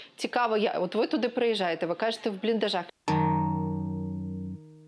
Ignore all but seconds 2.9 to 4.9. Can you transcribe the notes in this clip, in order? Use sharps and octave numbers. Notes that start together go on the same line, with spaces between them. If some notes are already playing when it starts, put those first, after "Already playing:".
F#2 D#3 A5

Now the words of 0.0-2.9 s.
цікаво, я от ви туди приїжджаєте, ви кажете в бліндажах.